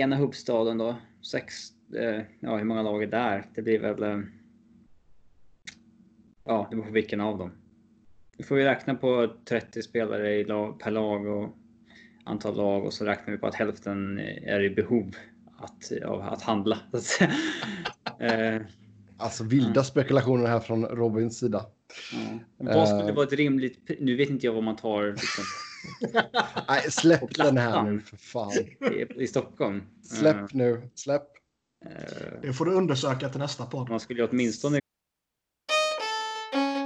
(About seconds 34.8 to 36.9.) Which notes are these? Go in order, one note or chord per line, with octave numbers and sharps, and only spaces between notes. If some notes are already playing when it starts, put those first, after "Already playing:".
D#5
A4
C#4